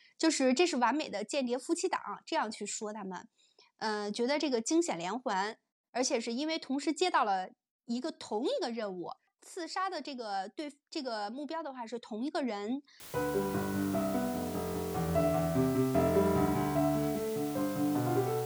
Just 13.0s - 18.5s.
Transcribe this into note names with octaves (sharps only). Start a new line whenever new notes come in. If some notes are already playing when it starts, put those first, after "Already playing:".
D2 B4
G3
G1
G2
C2 E5
B3
F1
F1
F1
E2
D3 E5
E2
C3
C3
F1 E5
G3
D2
D2
D3 E5
A3
A3
D3
G2 C5
D3
B2
F4
B2 G4
A4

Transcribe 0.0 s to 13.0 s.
就是这是完美的间谍夫妻档，这样去说他们。嗯，觉得这个惊险连环，而且是因为同时接到了一个同一个任务。刺杀的这个对这个目标的话是同一个人，